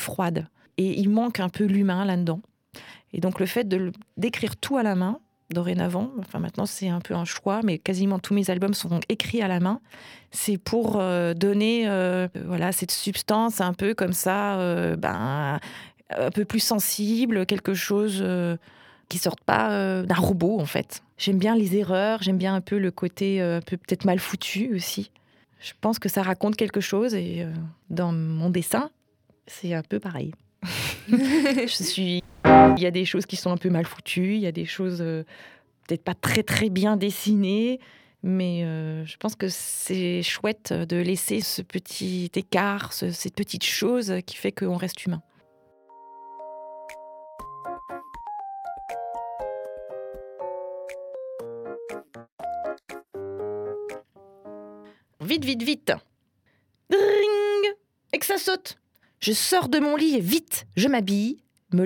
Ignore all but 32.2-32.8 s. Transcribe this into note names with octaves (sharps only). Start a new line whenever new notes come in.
F2 D#3 G3 C4 D#4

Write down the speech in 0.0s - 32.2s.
froides. Et il manque un peu l'humain là-dedans. Et donc, le fait de, d'écrire tout à la main, dorénavant. Enfin, maintenant, c'est un peu un choix, mais quasiment tous mes albums sont écrits à la main. C'est pour euh, donner euh, voilà, cette substance un peu comme ça, euh, ben, un peu plus sensible, quelque chose qui sorte pas d'un robot, en fait. J'aime bien les erreurs, j'aime bien un peu le côté un peu peut-être mal foutu aussi. Je pense que ça raconte quelque chose et dans mon dessin, c'est un peu pareil. il